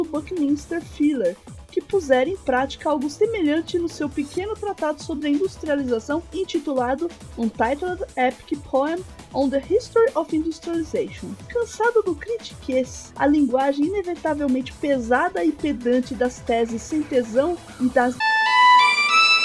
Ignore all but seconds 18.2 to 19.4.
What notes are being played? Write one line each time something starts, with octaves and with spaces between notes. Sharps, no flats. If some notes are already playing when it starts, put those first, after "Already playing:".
Already playing: A5
B5
D6
E6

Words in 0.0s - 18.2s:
do Buckminster Fuller, que puser em prática algo semelhante no seu pequeno tratado sobre a industrialização intitulado Untitled Epic Poem on the History of Industrialization. Cansado do critiquês, a linguagem inevitavelmente pesada e pedante das teses sem tesão e das